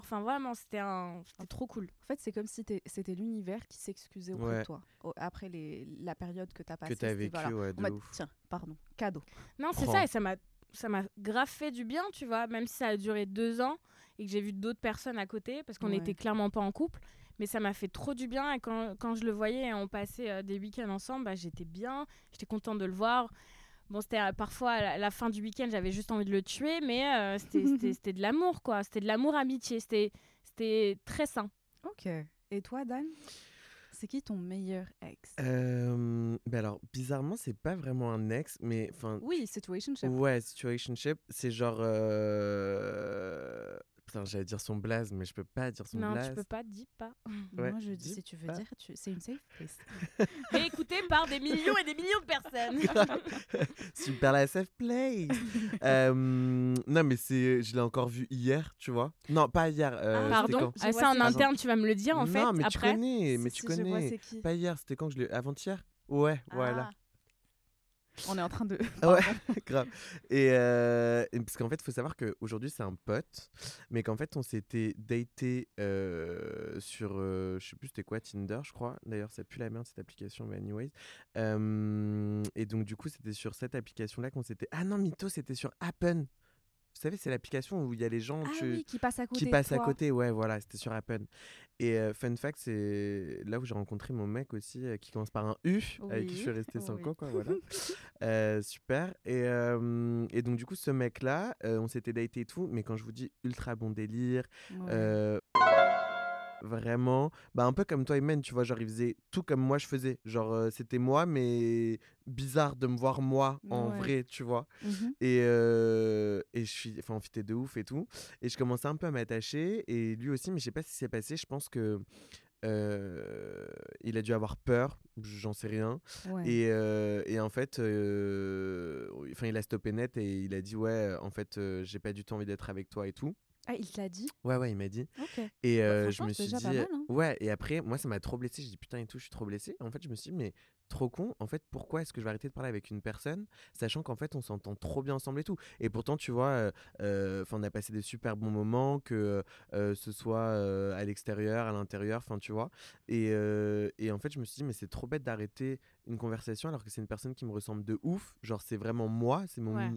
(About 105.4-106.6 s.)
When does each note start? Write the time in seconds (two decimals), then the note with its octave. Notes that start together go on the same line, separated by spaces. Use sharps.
105.55 C6
105.61 F#5
105.66 E5
105.72 C#5
105.78 F5